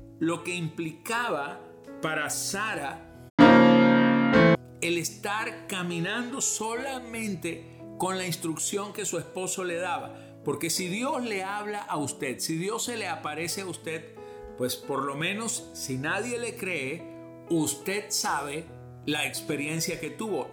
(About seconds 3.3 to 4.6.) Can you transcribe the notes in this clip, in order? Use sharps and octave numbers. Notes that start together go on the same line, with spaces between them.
C#3 F3 A#3 D#4
E3 A3 C4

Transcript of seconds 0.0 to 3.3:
lo que implicaba para Sara